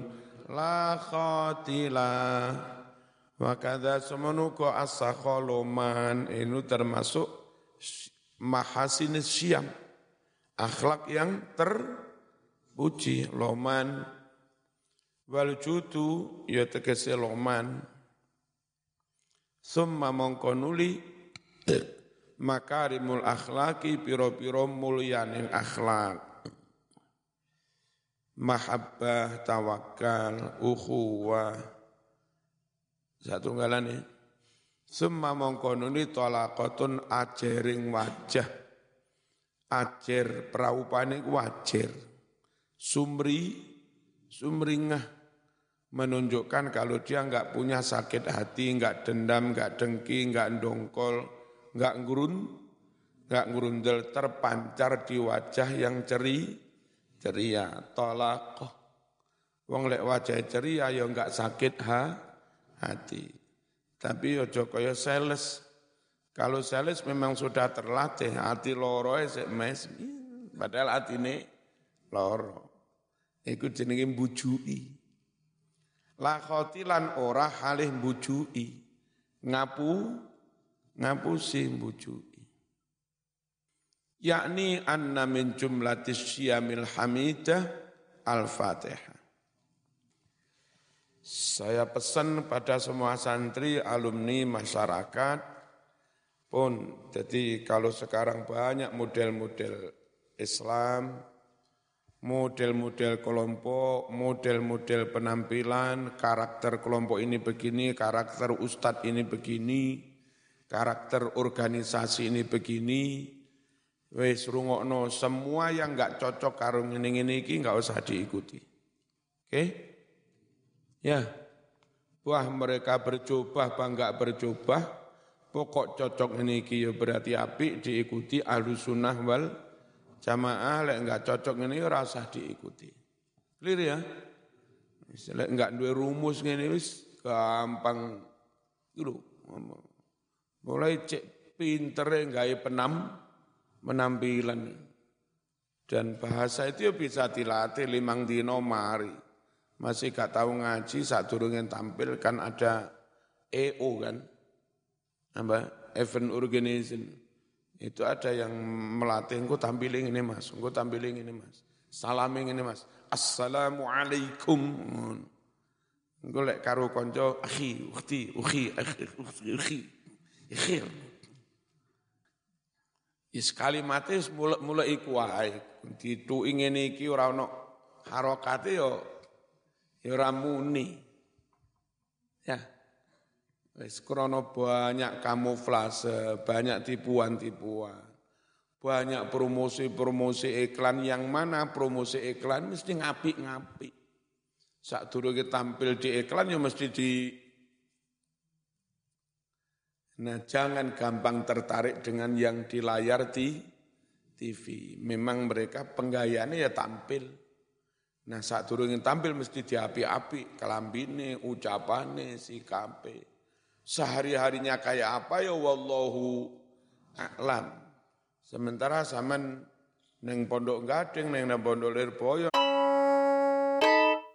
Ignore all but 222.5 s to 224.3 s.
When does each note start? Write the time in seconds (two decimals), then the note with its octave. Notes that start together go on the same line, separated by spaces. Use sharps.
222.54 C#4 B5 E6
223.81 D#4 A4 B5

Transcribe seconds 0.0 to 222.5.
la khatila wa kadza semenuko asakholuman ini termasuk mahasin siam. Akhlak yang terpuji. Loman. Wal judu ya tegese loman. Summa mongko nuli makarimul akhlaki piro-piro mulyaning akhlak. Mahabbah, tawakal, ukhuwah. Satu ngalane. Summa mongko nuli tolakotun ajering wajah. Ajer praupane wajer. Sumri, sumringah menunjukkan kalau dia enggak punya sakit hati, enggak dendam, enggak dengki, enggak dongkol, enggak ngurun, enggak ngurundel terpancar di wajah yang ceri, ceria, tolak. Wong lek wajah ceria ya enggak sakit ha, hati. Tapi ojo kaya sales. Kalau sales memang sudah terlatih, hati loro sik mes, Padahal atine loro. Iku jenenge mbujui. La khotilan ora halih mbujui. Ngapu ngapusi mbujui. Yakni anna min jumlatis syamil hamidah al-fatihah. Saya pesan pada semua santri, alumni, masyarakat, pun jadi kalau sekarang banyak model-model Islam, model-model kelompok, model-model penampilan, karakter kelompok ini begini, karakter ustadz ini begini, karakter organisasi ini begini, wes rungokno semua yang enggak cocok karo ngene-ngene iki enggak usah diikuti. Oke? Okay? Ya. Wah mereka bercoba bangga bercoba, pokok cocok ini ya berarti api diikuti sunnah wal jamaah, lek enggak cocok ini rasa diikuti. Clear ya? Lek enggak dua rumus ini wis gampang dulu. Mulai cek pinter enggak penam menampilan dan bahasa itu ya bisa dilatih limang dino mari. Masih gak tahu ngaji saat turunnya tampil kan ada EO kan? Apa? Event organizing. Itu ada yang melatih engkau tampilin ini mas. Engkau tampilin ini mas. Salamin ini mas. Assalamualaikum. Engkau lek karo konco akhi ukhti ukhi akhi ukhi ukhi Is kalimate mulai mulai iku wae. Ditu ingin iki ora ono harokate yo Ya ora muni. Ya. Wis krana banyak kamuflase, banyak tipuan-tipuan. Banyak promosi-promosi iklan yang mana promosi iklan mesti ngapik-ngapik. Saat dulu kita tampil di iklan ya mesti di Nah jangan gampang tertarik dengan yang di layar di TV. Memang mereka penggayaannya ya tampil. Nah saat turun tampil mesti diapi-api, kelambine, ucapane, sikape. Sehari-harinya kayak apa ya wallahu a'lam. Sementara zaman neng pondok gading, neng pondok lirboyo,